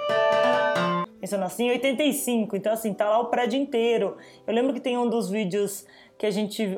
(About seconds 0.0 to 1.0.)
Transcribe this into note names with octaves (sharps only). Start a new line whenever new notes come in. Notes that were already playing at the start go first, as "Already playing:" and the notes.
Already playing: D5
A3
A3
B3
A3
F3